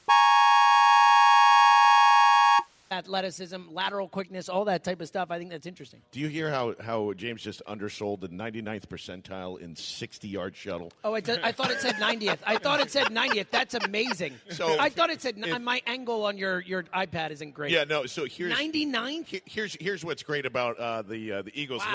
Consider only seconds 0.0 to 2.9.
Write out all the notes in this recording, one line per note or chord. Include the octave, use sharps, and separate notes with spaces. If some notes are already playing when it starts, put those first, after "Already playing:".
G#5 A#5 C#6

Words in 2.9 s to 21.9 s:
athleticism, lateral quickness, all that type of stuff. I think that's interesting. Do you hear how, how James just undersold the 99th percentile in 60 yard shuttle? Oh, I thought it said 90th. I thought it said 90th. That's amazing. So- I thought it said If- my angle on your, your iPad isn't great. Yeah, no. So here's 99th? Here's here's what's great about uh, the uh, the Eagles' Wow.